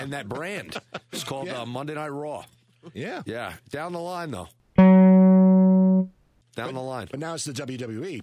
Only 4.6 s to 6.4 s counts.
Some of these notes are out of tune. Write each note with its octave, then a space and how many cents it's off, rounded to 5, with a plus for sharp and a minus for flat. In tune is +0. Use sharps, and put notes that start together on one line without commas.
F#3 +25